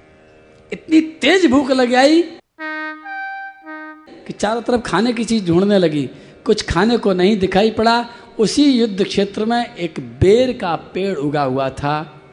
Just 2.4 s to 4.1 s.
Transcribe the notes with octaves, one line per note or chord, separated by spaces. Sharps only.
D#4
G5
D#4